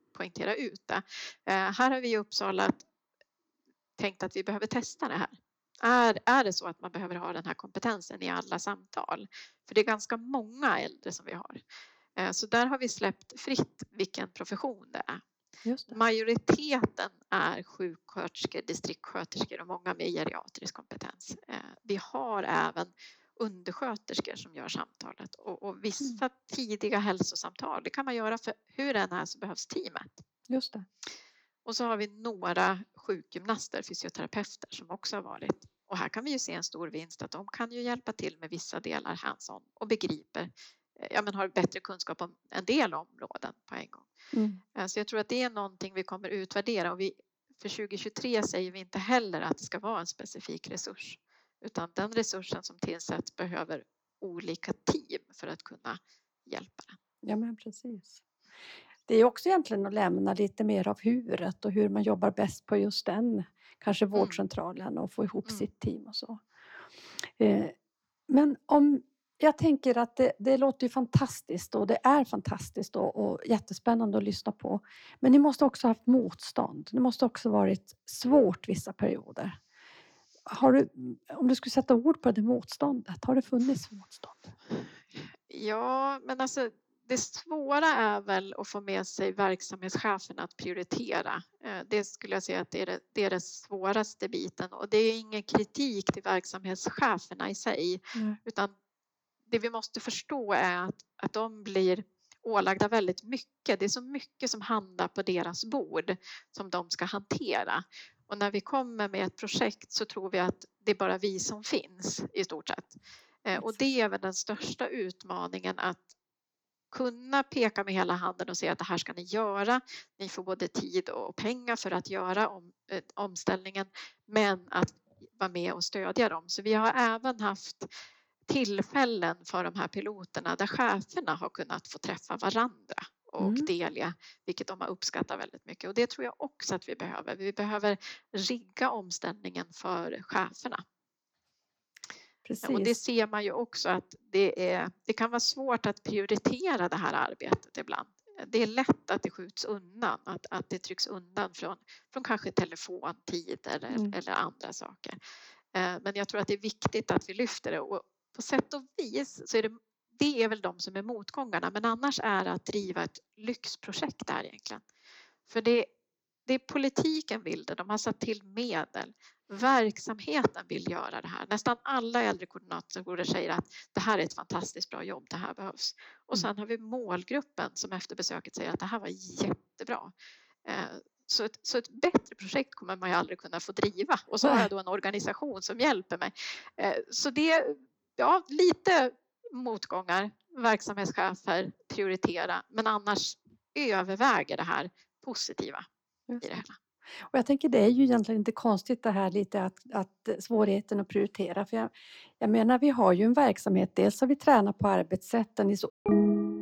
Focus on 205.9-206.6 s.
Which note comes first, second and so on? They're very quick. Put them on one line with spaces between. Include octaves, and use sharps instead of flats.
G#4 G#3 E4